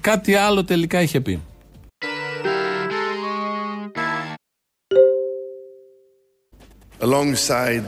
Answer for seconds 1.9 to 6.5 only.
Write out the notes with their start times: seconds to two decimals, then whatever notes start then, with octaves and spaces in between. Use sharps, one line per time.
2.03 D3 A#4 B4 E7
2.45 F#3 E4 G4 F5
2.91 G#3 A4 A#5 C6
3.23 D#5 C#6
3.96 D#2 A#3 E4 A5 G#6
4.91 G4 C5